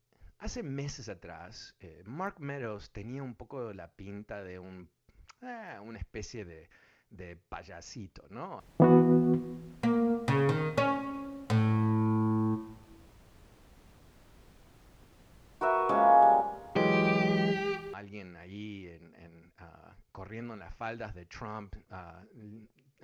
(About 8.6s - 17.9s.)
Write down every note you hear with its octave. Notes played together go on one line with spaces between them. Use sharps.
E3 B3 F#4
A#3
C#3
D#3
C#4
A2
F#4 A#4 B4 E5
F3 G#3 A#3 C#4
G3
E3 F#3 G#3 G4